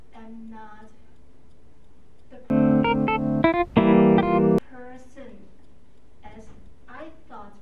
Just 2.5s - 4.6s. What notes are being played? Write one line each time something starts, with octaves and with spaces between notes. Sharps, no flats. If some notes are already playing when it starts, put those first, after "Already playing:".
Already playing: D3 A3 C4
A#4
A4
E4
F4
E3 G3 A#3 E4
G4
F4